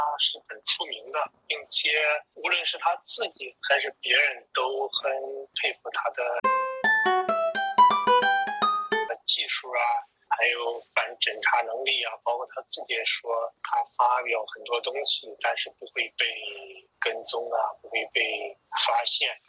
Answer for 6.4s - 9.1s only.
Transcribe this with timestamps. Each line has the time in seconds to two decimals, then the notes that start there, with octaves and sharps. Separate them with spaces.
6.44 C5
6.84 A5
7.06 F#4
7.29 E5
7.55 G5
7.78 B5
7.90 D6
8.07 B4
8.22 G5
8.47 G#5
8.62 D#6
8.92 A4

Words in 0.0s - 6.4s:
是很出名的，并且无论是他自己还是别人都很佩服他的